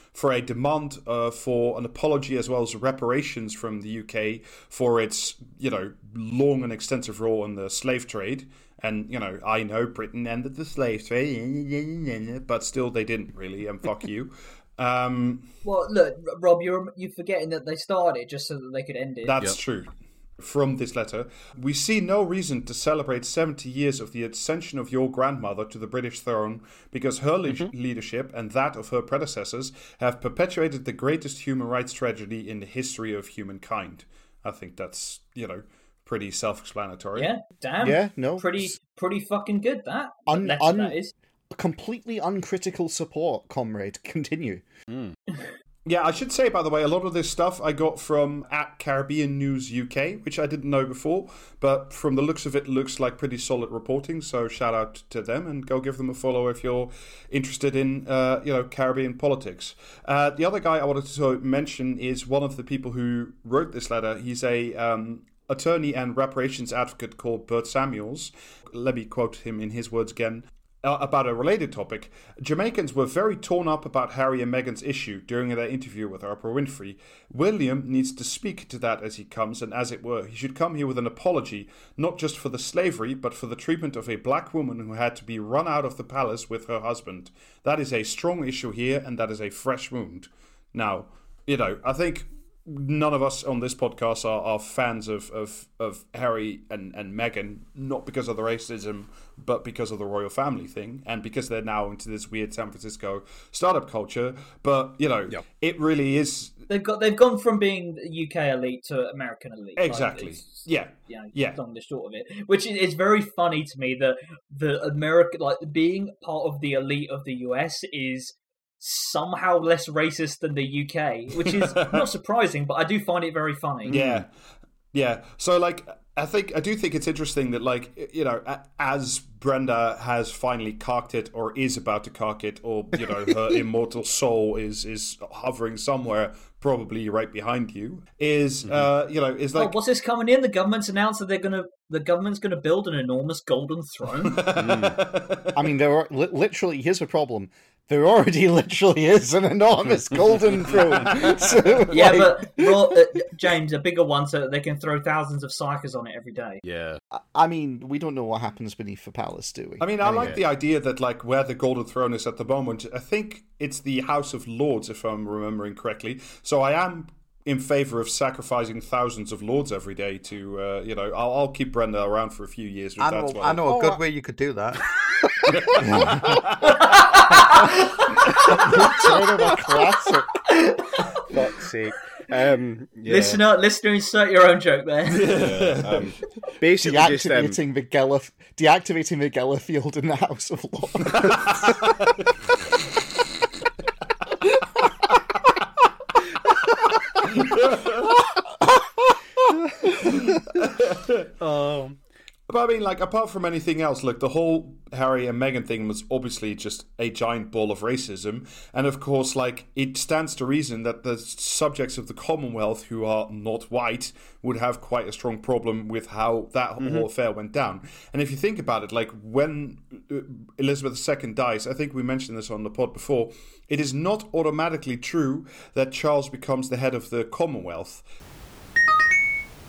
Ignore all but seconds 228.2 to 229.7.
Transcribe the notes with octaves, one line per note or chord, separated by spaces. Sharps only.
A#6
D#6
A#6
C#7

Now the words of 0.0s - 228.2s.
for a demand uh, for an apology as well as reparations from the UK for its, you know, long and extensive role in the slave trade. And you know, I know Britain ended the slave trade, but still they didn't really. And fuck you. Um, Well, look, Rob, you're you're forgetting that they started just so that they could end it. That's Yep. true. From this letter, we see no reason to celebrate 70 years of the ascension of your grandmother to the British throne because her le- leadership and that of her predecessors have perpetuated the greatest human rights tragedy in the history of humankind. I think that's, you know, pretty self explanatory. yeah, damn. Yeah, no. pretty pretty fucking good. That Un- letter, un- that is. Completely uncritical support, comrade. Continue. Yeah, I should say, by the way, a lot of this stuff I got from at Caribbean News UK, which I didn't know before, but from the looks of it, looks like pretty solid reporting. So shout out to them and go give them a follow if you're interested in, uh, you know, Caribbean politics. Uh, the other guy I wanted to mention is one of the people who wrote this letter. He's a um, attorney and reparations advocate called Bert Samuels. Let me quote him in his words again. Uh, about a related topic, Jamaicans were very torn up about Harry and Meghan's issue during their interview with Oprah Winfrey. William needs to speak to that as he comes, and as it were, he should come here with an apology, not just for the slavery, but for the treatment of a black woman who had to be run out of the palace with her husband. That is a strong issue here, and that is a fresh wound. Now, you know, I think none of us on this podcast are, are fans of, of, of Harry and, and Meghan, not because of the racism, but because of the royal family thing, and because they're now into this weird San Francisco startup culture. But you know, Yep. it really is They've got they've gone from being UK elite to American elite. Exactly, it's- yeah, you know, Yeah. long and the short of it. Which is, is very funny to me that the America, like being part of the elite of the US, is somehow less racist than the UK, which is not surprising, but I do find it very funny. Yeah, yeah. So like, I think I do think it's interesting that like you know, as Brenda has finally cocked it, or is about to cock it, or you know, her immortal soul is is hovering somewhere, probably right behind you. Is uh, you know, is Oh, like what's this coming in? The government's announced that they're gonna the government's gonna build an enormous golden throne. I mean, there are li- literally. Here's the problem: there already literally is an enormous golden throne. So, yeah, like, but Ro- uh, James, a bigger one, so that they can throw thousands of psychers on it every day. Yeah. I mean, we don't know what happens beneath the palace, do we? I mean, I like the idea that like where the Golden Throne is at the moment. I think it's the House of Lords, if I'm remembering correctly. So I am in favor of sacrificing thousands of lords every day to, uh, you know, I'll, I'll keep Brenda around for a few years. With I know, as. I know a Oh, good I- way you could do that. Turn of a classic. Fuck's sake. Um, yeah. Listener, listener, insert your own joke there. Yeah, um, basically, just um, Deactivating the Gelif, deactivating the Geller Field in the House of Lords. um, But I mean, like, apart from anything else, like the whole Harry and Meghan thing was obviously just a giant ball of racism. And of course, like, it stands to reason that the subjects of the Commonwealth who are not white would have quite a strong problem with how that whole affair went down. And if you think about it, like, when uh, Elizabeth II dies, I think we mentioned this on the pod before, it is not automatically true that Charles becomes the head of the Commonwealth.